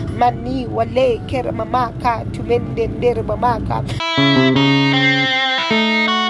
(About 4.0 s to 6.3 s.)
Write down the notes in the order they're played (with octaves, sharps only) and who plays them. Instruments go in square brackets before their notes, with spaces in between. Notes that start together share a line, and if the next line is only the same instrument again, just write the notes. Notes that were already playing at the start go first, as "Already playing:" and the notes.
Already playing: [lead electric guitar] E4
[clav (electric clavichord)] C#3
C3
[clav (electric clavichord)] C#3 [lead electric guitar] D#4
[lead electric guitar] C4
E4
[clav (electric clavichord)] A3 [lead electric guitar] D#4
[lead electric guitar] F#4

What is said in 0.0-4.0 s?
Mani wale kera mamaka tumende ndere mamaka